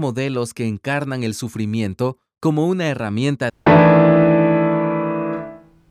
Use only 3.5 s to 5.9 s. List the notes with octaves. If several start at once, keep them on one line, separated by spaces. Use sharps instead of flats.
D#3 E3 A3 D4 E4